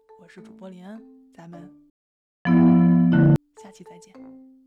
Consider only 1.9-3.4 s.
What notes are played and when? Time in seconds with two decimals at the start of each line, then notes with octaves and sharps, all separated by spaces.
2.45 F3 B3 E4
3.12 D3 A3 E4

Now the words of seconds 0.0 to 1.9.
我是主播林恩，咱们